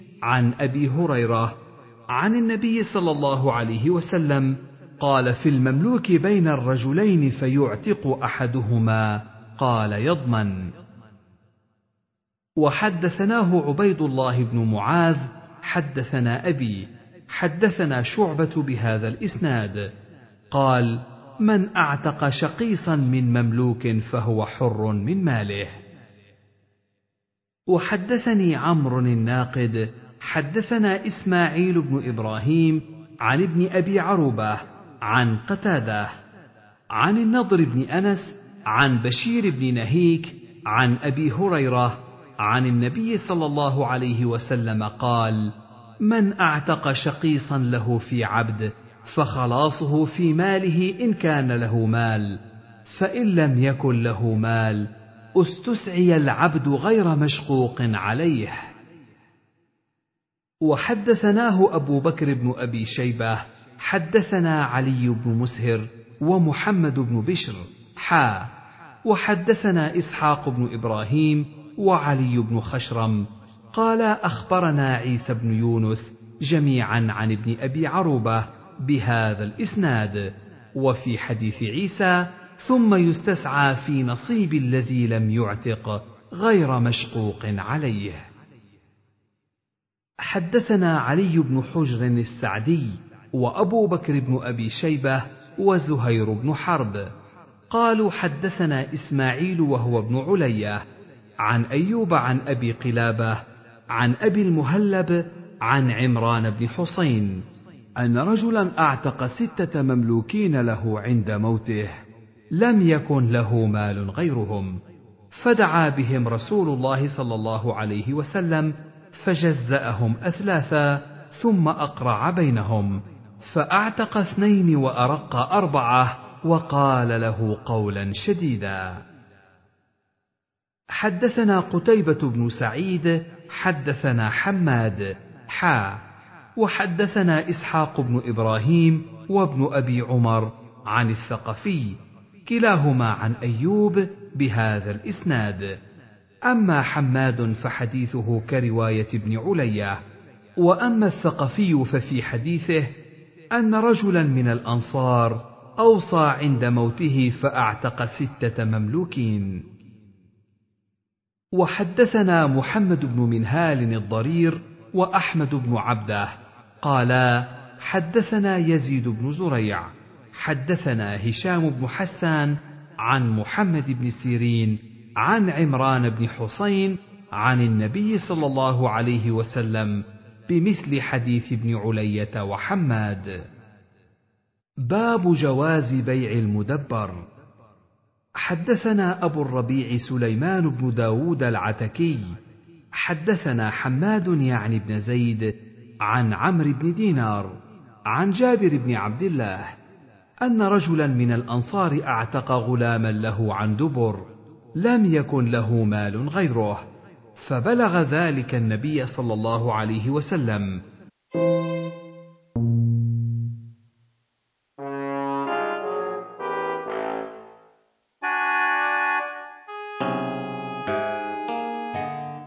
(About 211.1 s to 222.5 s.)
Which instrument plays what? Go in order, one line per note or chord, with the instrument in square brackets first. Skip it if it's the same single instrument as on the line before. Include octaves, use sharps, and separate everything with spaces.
[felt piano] E3 [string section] C5
[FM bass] A#2
[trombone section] C#3
G3 G#3 D4 D#4 F4
A#1 F#3 G#4
A1 E2 G4 A#4 B4
A1
[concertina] D4 F#4 D5 G#5
[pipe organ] G#4
[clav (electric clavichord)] B1 C3 C#4
[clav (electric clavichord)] G#2 [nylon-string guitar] D#4 G4 E5
[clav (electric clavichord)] A#3
[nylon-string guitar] D3 D#5 F#5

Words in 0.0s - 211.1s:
عن أبي هريرة عن النبي صلى الله عليه وسلم قال في المملوك بين الرجلين فيعتق أحدهما قال يضمن. وحدثناه عبيد الله بن معاذ حدثنا أبي حدثنا شعبة بهذا الإسناد. قال من أعتق شقيصا من مملوك فهو حر من ماله. وحدثني عمرو الناقد حدثنا إسماعيل بن إبراهيم عن ابن أبي عروبة عن قتادة عن النضر بن أنس عن بشير بن نهيك عن أبي هريرة عن النبي صلى الله عليه وسلم قال من أعتق شقيصا له في عبد فخلاصه في ماله إن كان له مال فإن لم يكن له مال استسعي العبد غير مشقوق عليه. وحدثناه أبو بكر بن أبي شيبة حدثنا علي بن مسهر ومحمد بن بشر حا. وحدثنا إسحاق بن إبراهيم وعلي بن خشرم. قال أخبرنا عيسى بن يونس جميعا عن ابن أبي عروبة بهذا الإسناد. وفي حديث عيسى ثم يستسعى في نصيب الذي لم يعتق غير مشقوق عليه. حدثنا علي بن حجر السعدي وأبو بكر بن أبي شيبة وزهير بن حرب. قالوا حدثنا إسماعيل وهو ابن عليه عن أيوب عن أبي قلابة عن أبي المهلب عن عمران بن حسين أن رجلا أعتق ستة مملوكين له عند موته. لم يكن له مال غيرهم. فدعا بهم رسول الله صلى الله عليه وسلم فجزأهم أثلاثا ثم أقرع بينهم فأعتق اثنين وأرق أربعة وقال له قولا شديدا حدثنا قتيبة بن سعيد حدثنا حماد حا وحدثنا إسحاق بن إبراهيم وابن أبي عمر عن الثقفي كلاهما عن أيوب بهذا الإسناد. أما حماد فحديثه كرواية ابن عليه وأما الثقفي ففي حديثه أن رجلا من الأنصار أوصى عند موته فأعتق ستة مملوكين. وحدثنا محمد بن منهال الضرير وأحمد بن عبده. قالا حدثنا يزيد بن زريع. حدثنا هشام بن حسان عن محمد بن سيرين عن عمران بن حسين عن النبي صلى الله عليه وسلم بمثل حديث ابن علية وحماد. باب جواز بيع المدبر. حدثنا أبو الربيع سليمان بن داود العتكي حدثنا حماد يعني بن زيد عن عمرو بن دينار عن جابر بن عبد الله أن رجلا من الأنصار أعتق غلاما له عن دبر لم يكن له مال غيره. فبلغ ذلك النبي صلى الله عليه وسلم